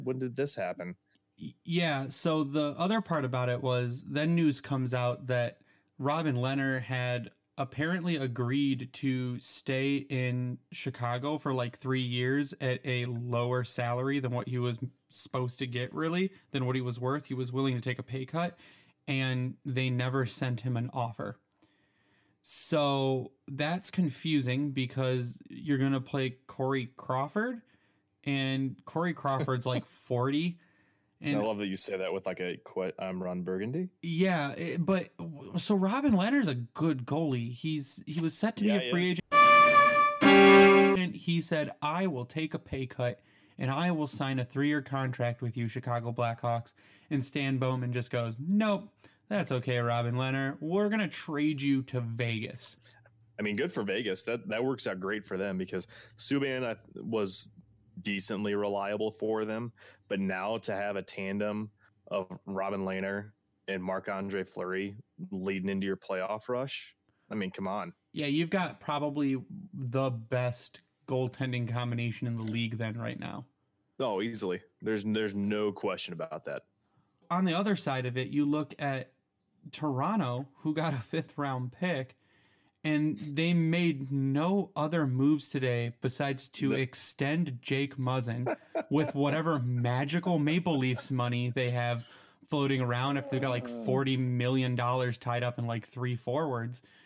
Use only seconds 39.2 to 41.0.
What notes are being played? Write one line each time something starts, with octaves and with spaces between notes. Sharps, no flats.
D5
G3 C#4